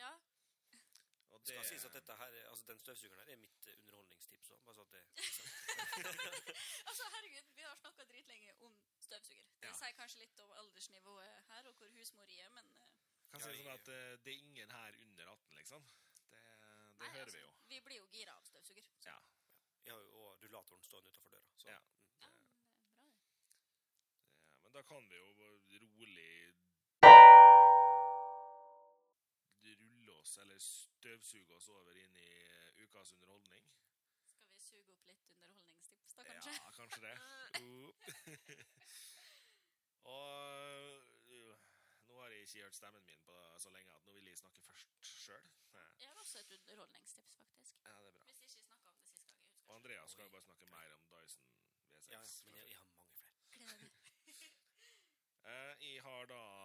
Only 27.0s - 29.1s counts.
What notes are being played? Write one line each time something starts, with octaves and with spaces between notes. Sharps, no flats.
B4 D5 G5 A#5 B5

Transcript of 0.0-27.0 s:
ja. Og Det skal sies at dette her, er- altså den støvsugeren her er mitt underholdningstips også, bare så det... Altså, herregud, vi har snakka dritlenge om støvsuger. Det Ja. sier kanskje litt om aldersnivået her, og hvor husmor er, men eh, kan si sånn at eh, det er ingen her under 18, liksom. Det, det nei, hører altså, vi jo. Vi blir jo gira av støvsuger. Så. Ja. Jeg har jo også rullatoren stående utenfor døra, så... Ja. mm. Ja, det er bra, det. Det- Men da kan vi jo rolig